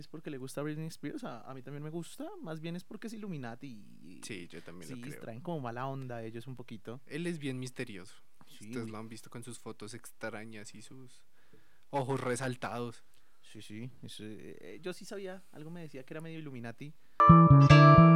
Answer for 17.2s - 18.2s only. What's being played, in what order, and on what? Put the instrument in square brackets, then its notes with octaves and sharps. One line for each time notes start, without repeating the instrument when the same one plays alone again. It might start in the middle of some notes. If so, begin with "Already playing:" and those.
Already playing: [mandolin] E4 A4 D5
[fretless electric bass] E3
C#3
[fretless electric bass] D3 [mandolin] A3 E4 A#4 D5
[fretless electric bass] E3